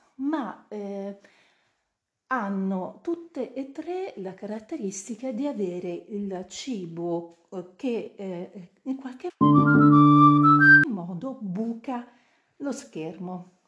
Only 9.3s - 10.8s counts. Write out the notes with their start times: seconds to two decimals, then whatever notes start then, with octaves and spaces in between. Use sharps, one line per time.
9.41 D3 C6
9.54 D3 D6
9.66 F6
9.75 D3 E6
9.91 D6
10.43 E6
10.60 G6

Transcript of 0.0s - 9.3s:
ma eh, hanno tutte e tre la caratteristica di avere il cibo eh, che eh, in qualche